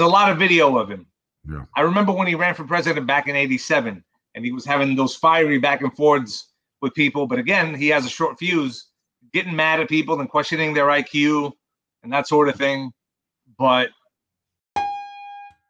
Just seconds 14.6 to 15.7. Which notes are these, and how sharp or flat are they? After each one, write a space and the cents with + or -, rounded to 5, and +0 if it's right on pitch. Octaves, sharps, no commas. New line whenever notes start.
G#5 -45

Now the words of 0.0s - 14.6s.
a lot of video of him. Yeah. I remember when he ran for president back in 87 and he was having those fiery back and forths with people, but again, he has a short fuse, getting mad at people and questioning their IQ and that sort of thing. But